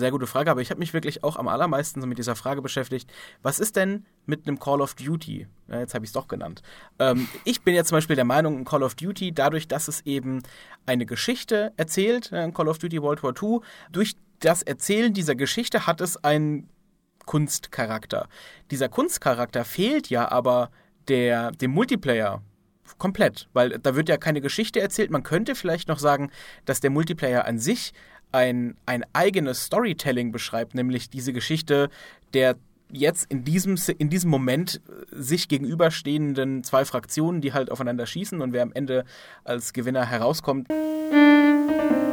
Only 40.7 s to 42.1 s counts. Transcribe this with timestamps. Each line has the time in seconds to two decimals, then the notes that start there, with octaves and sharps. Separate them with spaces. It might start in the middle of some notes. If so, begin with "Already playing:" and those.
Already playing: D#4
41.12 D4
41.68 D#4
41.79 D4
41.90 C4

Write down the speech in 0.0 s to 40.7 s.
sehr gute Frage, aber ich habe mich wirklich auch am allermeisten so mit dieser Frage beschäftigt. Was ist denn mit einem Call of Duty? Ja, jetzt habe ich es doch genannt. Ähm, ich bin ja zum Beispiel der Meinung, ein Call of Duty, dadurch, dass es eben eine Geschichte erzählt, ein Call of Duty World War II, durch das Erzählen dieser Geschichte hat es ein Kunstcharakter. Dieser Kunstcharakter fehlt ja aber der, dem Multiplayer komplett, weil da wird ja keine Geschichte erzählt. Man könnte vielleicht noch sagen, dass der Multiplayer an sich ein, ein eigenes Storytelling beschreibt, nämlich diese Geschichte der jetzt in diesem, in diesem Moment äh, sich gegenüberstehenden zwei Fraktionen, die halt aufeinander schießen und wer am Ende als Gewinner herauskommt,